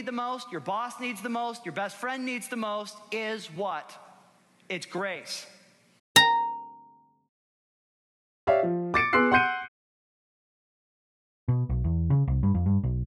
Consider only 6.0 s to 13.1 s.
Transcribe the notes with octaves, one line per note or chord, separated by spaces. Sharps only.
A#5
G4 C#5 D5 E5 F5
F3
D6 A6 C#7 D7
B3 G#4 C6 E6 F#6 C7
F#5 C6 F#6 G6 C#7 D#7
B2
B1
E2
C#3
C2
G2
F2
G2
B1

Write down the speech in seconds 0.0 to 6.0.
the most, your boss needs the most, your best friend needs the most is what? It's grace.